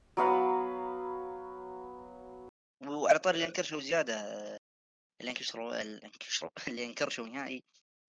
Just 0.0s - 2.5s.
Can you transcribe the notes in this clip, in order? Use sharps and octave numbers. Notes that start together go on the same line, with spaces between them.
F#3 B3 F5 B5